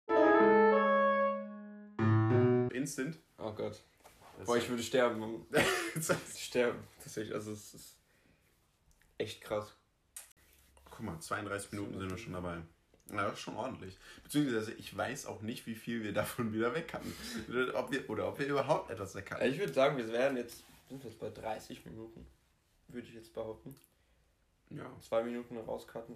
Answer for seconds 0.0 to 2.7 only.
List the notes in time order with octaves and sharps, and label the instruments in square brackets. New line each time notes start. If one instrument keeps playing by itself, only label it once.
[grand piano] E4 [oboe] A4
[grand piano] D#4
[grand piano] E4 [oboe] G#4
[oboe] A4
[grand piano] G#3
[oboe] C#5
[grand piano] A2
B2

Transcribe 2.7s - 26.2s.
instant. Oh Gott. Das Boah, ich würde sterben. sterben, tatsächlich. Also, es ist echt krass. Guck mal, 32 Minuten sind wir schon dabei. Ja, das ist schon ordentlich. Beziehungsweise ich weiß auch nicht, wie viel wir davon wieder weg hatten. ob wir, oder ob wir überhaupt etwas weg hatten. Ich würde sagen, wir werden jetzt, sind wir jetzt bei 30 Minuten. Würde ich jetzt behaupten. Ja. Zwei Minuten rauskarten,